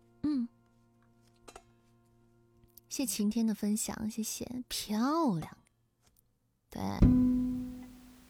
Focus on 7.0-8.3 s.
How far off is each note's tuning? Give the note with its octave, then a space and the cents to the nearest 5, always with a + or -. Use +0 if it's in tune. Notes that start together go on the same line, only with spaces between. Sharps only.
B3 +30